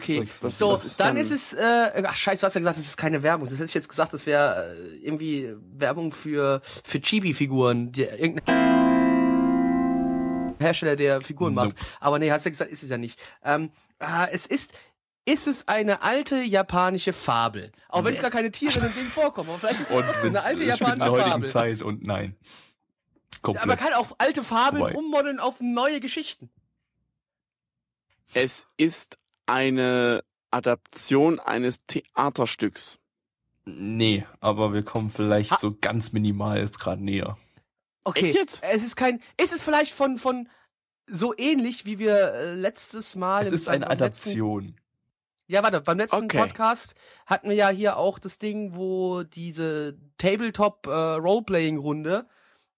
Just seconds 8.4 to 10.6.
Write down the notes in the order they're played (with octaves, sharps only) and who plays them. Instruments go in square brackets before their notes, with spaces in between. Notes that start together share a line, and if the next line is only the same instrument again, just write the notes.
[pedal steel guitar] F3 A#3 C4 E4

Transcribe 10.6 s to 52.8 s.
Hersteller, der Figuren Nope. macht. Aber nee, hast du ja gesagt, ist es ja nicht. Ähm, ah, es ist, ist es eine alte japanische Fabel. Auch wenn es gar keine Tiere in dem Ding vorkommen. Aber vielleicht ist es eine alte es spielt in der japanische heutigen Fabel. Zeit und nein. Ja, Komplett. aber man kann auch alte Fabeln Vorbei. ummodeln auf neue Geschichten. Es ist eine Adaption eines Theaterstücks. nee, aber wir kommen vielleicht Ha- so ganz minimal jetzt gerade näher. Okay. Es ist kein, ist es vielleicht von, von, so ähnlich wie wir äh, letztes Mal. Es ist eine beim letzten- Adaption. Ja, warte, beim letzten Okay. Podcast hatten wir ja hier auch das Ding, wo diese Tabletop äh, Roleplaying Runde